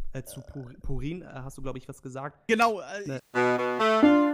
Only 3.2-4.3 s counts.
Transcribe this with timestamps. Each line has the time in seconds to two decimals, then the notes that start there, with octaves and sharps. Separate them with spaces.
3.35 B2
3.58 B2
3.80 A3
4.02 D4 F4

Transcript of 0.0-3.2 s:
zu Pur Purin hast du, glaube ich, was gesagt. Genau, ne.